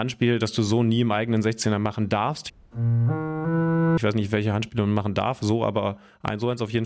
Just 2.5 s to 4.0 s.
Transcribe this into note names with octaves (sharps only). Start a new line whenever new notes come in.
A#2
D#3
E3